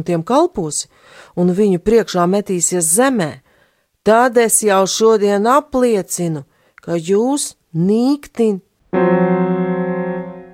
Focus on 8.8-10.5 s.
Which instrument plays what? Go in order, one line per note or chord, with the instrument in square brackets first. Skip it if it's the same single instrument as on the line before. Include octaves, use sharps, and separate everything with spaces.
[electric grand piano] F3 F#3 C4 C5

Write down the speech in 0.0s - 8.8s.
un tiem kalposi, un viņu priekšā metīsies zemē, tad es jau šodien apliecinu, ka jūs nīktin